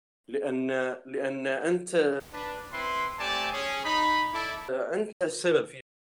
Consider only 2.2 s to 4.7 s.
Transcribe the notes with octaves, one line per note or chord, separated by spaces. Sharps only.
D4 B4
C4 E4 B4 C6
A3 C4 G4 D5 G#5 A5
C#4 G#4
D#4 B5
E4 A4 D5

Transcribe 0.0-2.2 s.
لأن لأن أنت